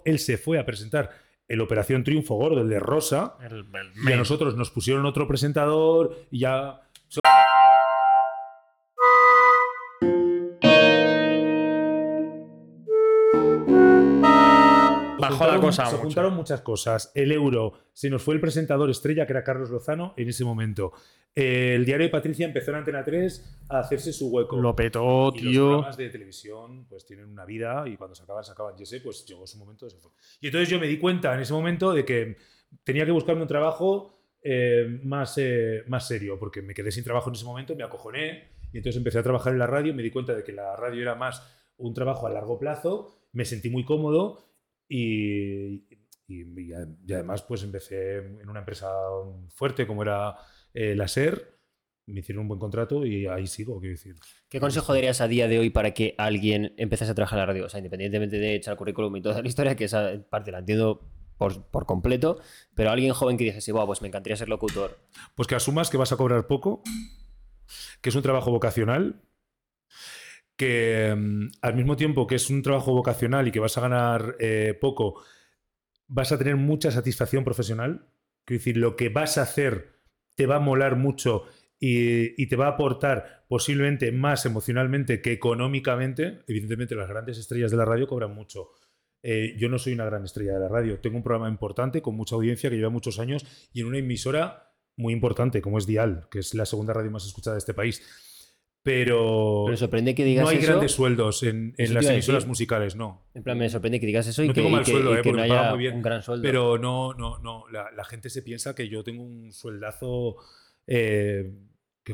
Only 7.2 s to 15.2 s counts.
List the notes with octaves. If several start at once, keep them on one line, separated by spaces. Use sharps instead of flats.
E5 G5 A#5 C6 F6
B4 C6 D#6
F3
E3 A#3 D#4 C#5
A4
D#2
C#2 F#4
D4 D#5 E5 A#5